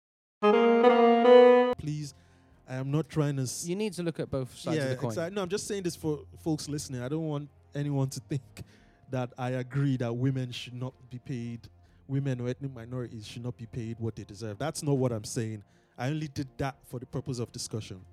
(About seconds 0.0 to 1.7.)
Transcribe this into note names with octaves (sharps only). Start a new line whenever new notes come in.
G#3
A#3
B3
A#3
B3